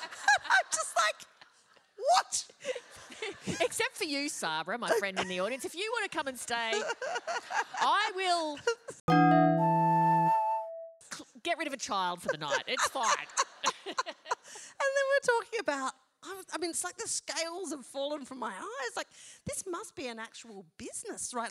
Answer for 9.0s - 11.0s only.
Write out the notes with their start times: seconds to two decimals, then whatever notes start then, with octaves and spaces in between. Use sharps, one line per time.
9.08 E3 D4 F#5 D#6
9.31 E5
9.59 A5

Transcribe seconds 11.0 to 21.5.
get rid of a child for the night. It's fine. And then we're talking about. I I mean, it's like the scales have fallen from my eyes. Like, this must be an actual business, right?